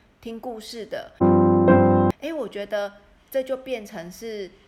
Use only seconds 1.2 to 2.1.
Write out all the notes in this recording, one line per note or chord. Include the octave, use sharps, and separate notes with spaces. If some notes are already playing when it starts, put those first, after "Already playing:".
Already playing: G2 F3 C4
G2 F3 C4 C5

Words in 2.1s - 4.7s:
诶，我觉得这就变成是